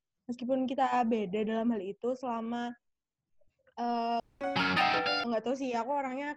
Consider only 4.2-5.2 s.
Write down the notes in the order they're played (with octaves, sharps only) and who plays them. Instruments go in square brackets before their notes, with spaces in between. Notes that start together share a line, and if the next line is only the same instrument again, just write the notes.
[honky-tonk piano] C#4 F#5
[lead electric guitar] F#2 F#3 [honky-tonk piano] G#5 A#5 F6
[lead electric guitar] D#4 E5 [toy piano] F#5 G5 D#6 [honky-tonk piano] A6 D7 E7
[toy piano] B4
[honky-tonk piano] D4 F#5 [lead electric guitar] F5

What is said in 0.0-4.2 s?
meskipun kita beda dalam hal itu selama eh,